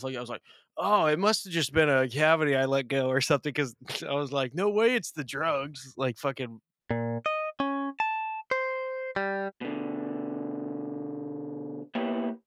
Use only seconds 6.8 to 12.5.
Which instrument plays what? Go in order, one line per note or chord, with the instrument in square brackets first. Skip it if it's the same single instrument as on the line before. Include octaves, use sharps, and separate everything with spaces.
[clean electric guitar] A#2
D#5
C#4
A5
C5
G3
B2 D3
A#3 B3 E4 G4 C#5